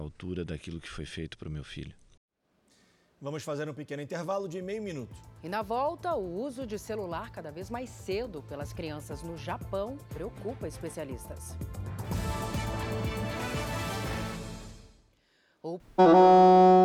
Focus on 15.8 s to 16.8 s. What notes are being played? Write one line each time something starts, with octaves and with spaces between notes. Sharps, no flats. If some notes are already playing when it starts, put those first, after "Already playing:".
F#3
E3
F#3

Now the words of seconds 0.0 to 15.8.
à altura daquilo que foi feito para o meu filho. Vamos fazer um pequeno intervalo de meio minuto. E na volta, o uso de celular cada vez mais cedo pelas crianças no Japão preocupa especialistas. O